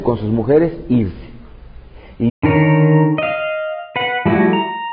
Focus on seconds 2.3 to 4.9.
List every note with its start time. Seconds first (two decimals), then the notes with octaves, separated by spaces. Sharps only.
2.43 D3 D#3 A#4 C#5
3.18 D#5 F5
3.96 B4 F#5
4.25 F3 G3 A3 E4 F#4
4.53 A#5